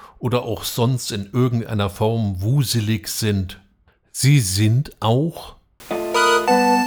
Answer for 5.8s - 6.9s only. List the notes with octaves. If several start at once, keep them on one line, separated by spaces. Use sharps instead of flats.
A3 F4 D#5
A#4 B5 D#6 F#6
G3 B3 B4 F#5 A5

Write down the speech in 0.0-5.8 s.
oder auch sonst in irgendeiner Form wuselig sind. Sie sind auch,